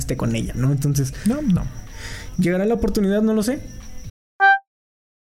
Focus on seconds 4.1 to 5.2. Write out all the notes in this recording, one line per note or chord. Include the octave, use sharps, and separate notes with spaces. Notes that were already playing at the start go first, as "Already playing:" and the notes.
G5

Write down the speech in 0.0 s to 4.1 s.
esté con ella, ¿no? Entonces, No, no. ¿llegará la oportunidad? No lo sé.